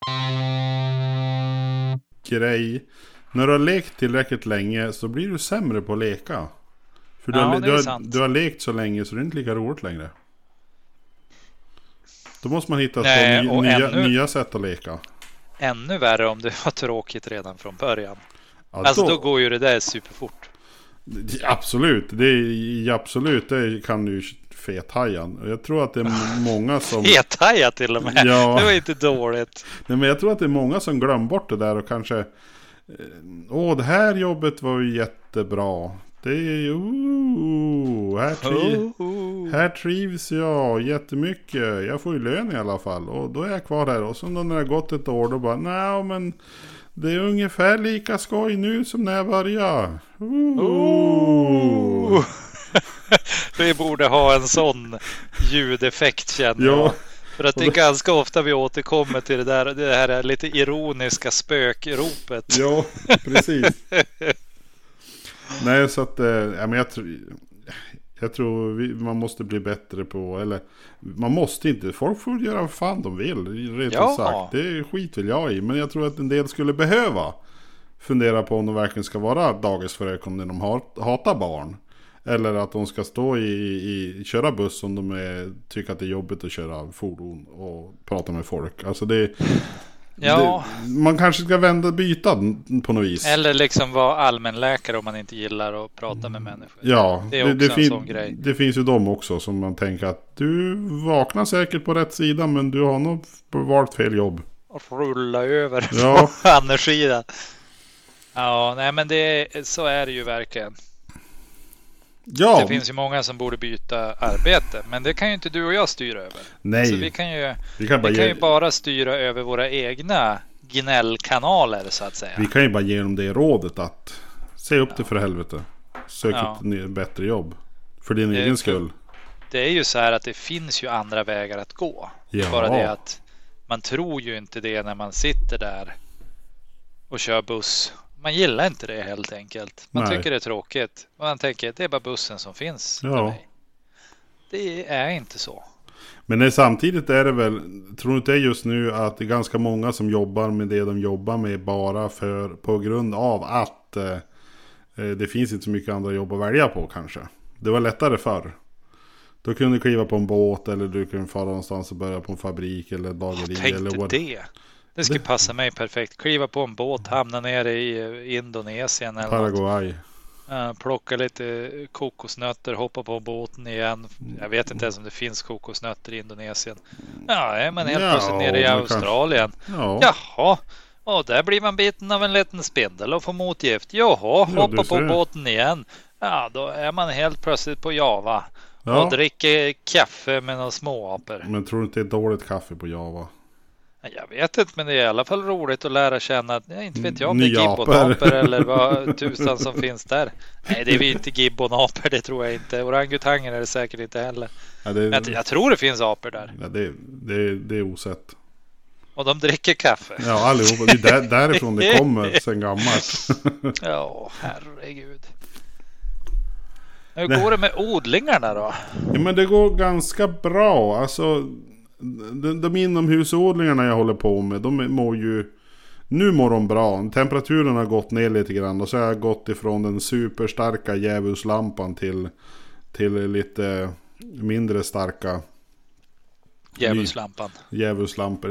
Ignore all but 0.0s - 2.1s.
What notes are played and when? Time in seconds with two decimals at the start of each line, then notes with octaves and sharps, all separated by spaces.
0.03 C3 C6